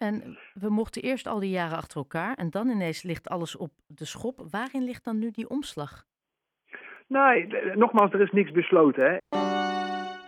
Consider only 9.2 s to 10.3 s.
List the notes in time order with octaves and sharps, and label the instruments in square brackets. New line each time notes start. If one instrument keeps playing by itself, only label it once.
[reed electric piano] G3 D4 [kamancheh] F#4 F#5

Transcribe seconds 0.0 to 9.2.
en we mochten eerst al die jaren achter elkaar en dan ineens ligt alles op de schop. Waarin ligt dan nu die omslag? Nee, nogmaals, er is niks besloten. Hè.